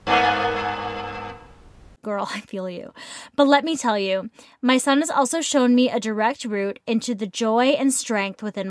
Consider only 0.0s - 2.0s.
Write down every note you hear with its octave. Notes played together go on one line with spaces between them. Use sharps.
G2 A#3 B3